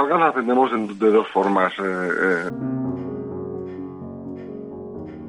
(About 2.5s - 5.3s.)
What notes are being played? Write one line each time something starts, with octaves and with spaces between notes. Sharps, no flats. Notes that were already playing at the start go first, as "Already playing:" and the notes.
Already playing: C#2 C3 A#3
C3
F#2
G#3
F#2
F#3
C#3
F#1
F#2
G#3
F#2
D#2